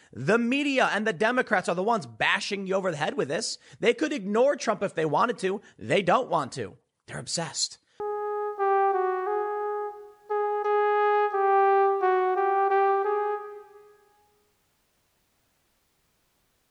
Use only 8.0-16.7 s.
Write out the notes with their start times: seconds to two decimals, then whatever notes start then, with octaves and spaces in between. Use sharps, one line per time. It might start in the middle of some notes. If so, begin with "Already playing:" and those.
Already playing: G#4
8.59 G4
8.93 F#4
9.27 G#4
10.30 G#4
10.65 G#4
11.34 G4
12.02 F#4
12.36 G4
12.70 G4
13.05 G#4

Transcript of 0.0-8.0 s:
The media and the Democrats are the ones bashing you over the head with this. They could ignore Trump if they wanted to. They don't want to. They're obsessed.